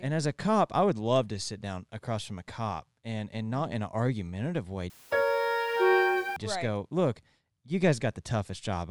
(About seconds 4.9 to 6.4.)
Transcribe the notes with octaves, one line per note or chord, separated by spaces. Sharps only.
A#4 C#5
F#4 G5